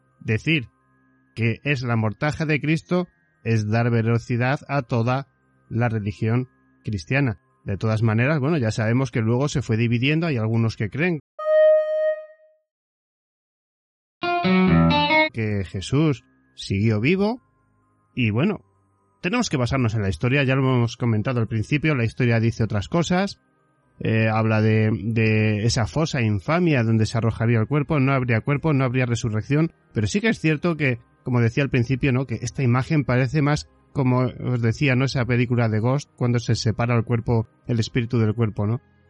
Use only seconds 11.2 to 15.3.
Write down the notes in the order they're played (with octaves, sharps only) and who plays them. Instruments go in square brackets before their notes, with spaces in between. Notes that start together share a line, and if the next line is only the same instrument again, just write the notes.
[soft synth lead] D#5
[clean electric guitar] F4
F#3
E2
D4
D#4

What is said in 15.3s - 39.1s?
que Jesús siguió vivo, y bueno, tenemos que basarnos en la historia, ya lo hemos comentado al principio, la historia dice otras cosas, eh, habla de, de esa fosa infamia donde se arrojaría el cuerpo, no habría cuerpo, no habría resurrección, pero sí que es cierto que, como decía al principio, ¿no? que esta imagen parece más como os decía, ¿no? Esa película de Ghost, cuando se separa el cuerpo, el espíritu del cuerpo, ¿no?